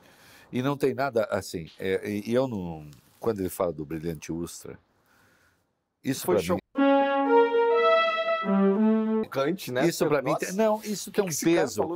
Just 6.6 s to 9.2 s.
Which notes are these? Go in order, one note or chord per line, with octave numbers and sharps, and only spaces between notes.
C#4
A#4
E5
G3
A3